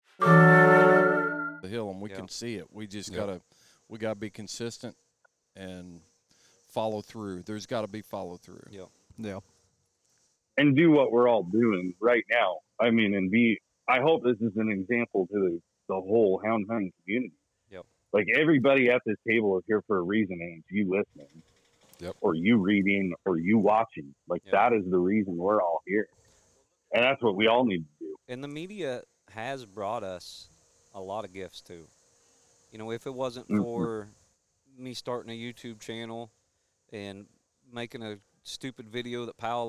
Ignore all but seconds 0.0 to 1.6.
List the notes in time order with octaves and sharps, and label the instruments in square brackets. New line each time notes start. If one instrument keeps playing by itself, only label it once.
[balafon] E3 D6 [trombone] F#3 [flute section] D4 E5 F6 [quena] A4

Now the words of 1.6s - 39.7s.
the hill, and we Yeah. can see it. We just Yeah. gotta we gotta be consistent and follow through. There's got to be follow through. Yeah. Yeah. and do what we're all doing right now. I mean, and be, I hope this is an example to the, the whole hound hunting community. Yep. Like everybody at this table is here for a reason, and it's you listening, Yep. or you reading, or you watching. Like Yep. that is the reason we're all here. And that's what we all need to do. And the media has brought us a lot of gifts too. You know, if it wasn't Mhm. for me starting a YouTube channel and making a stupid video that Powell